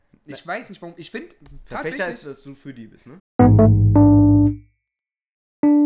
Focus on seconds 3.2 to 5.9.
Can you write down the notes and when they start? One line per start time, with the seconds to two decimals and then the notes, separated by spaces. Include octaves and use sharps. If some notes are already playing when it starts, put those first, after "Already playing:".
3.39 A1 G#2 B3
3.59 A3
3.96 D4
5.63 D4